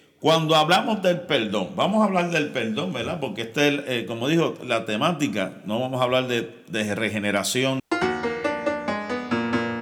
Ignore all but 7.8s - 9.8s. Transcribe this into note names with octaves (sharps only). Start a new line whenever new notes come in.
F4
D#2 F#4
A#3
D4
D4
G#3
B3
A#2
A#2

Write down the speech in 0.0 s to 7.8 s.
cuando hablamos del perdón, vamos a hablar del perdón, ¿verdad? Porque este es, eh, como dijo, la temática, no vamos a hablar de, de, regeneración